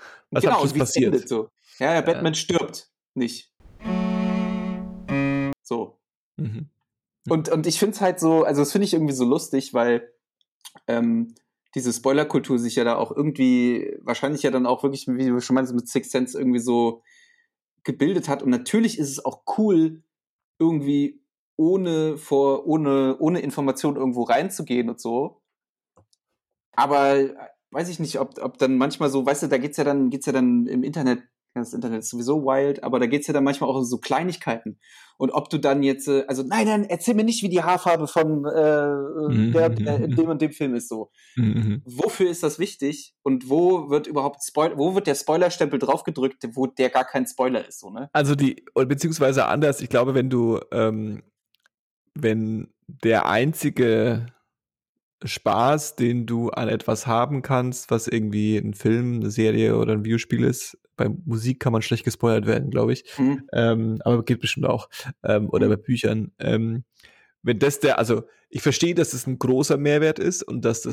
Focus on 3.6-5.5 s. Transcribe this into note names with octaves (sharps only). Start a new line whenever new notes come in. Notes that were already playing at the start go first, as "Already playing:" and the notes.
F#3 A3
C#3